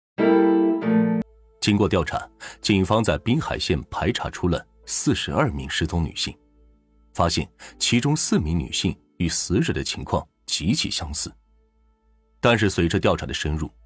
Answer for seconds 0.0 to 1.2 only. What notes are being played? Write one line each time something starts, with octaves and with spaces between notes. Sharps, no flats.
G3 A#3 E4 A4 E5
A#2 F3 A3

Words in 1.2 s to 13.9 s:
经过调查，警方在滨海县排查出了四十二名失踪女性，发现其中四名女性与死者的情况极其相似。但是，随着调查的深入，